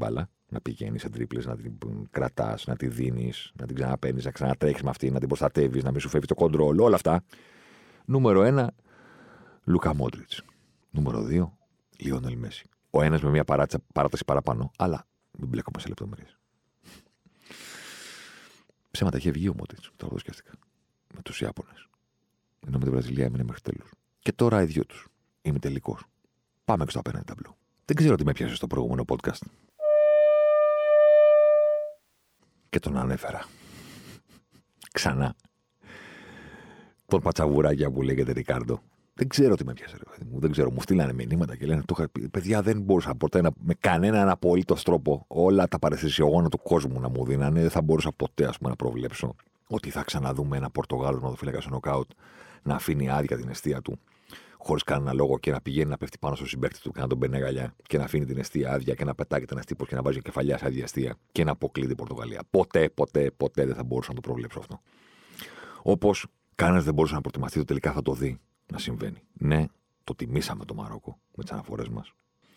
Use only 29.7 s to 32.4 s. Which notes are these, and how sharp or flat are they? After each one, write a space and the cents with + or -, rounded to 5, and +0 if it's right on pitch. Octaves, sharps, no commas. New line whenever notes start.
D5 +35